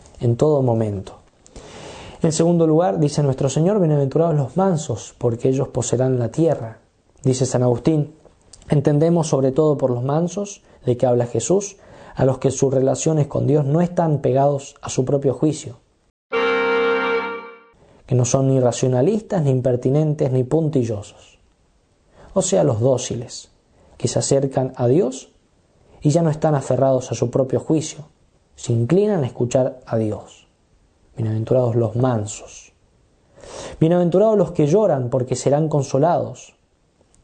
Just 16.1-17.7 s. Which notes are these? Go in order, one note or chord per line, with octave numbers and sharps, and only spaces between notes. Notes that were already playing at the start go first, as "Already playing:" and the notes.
G2 A#3 C4 A#4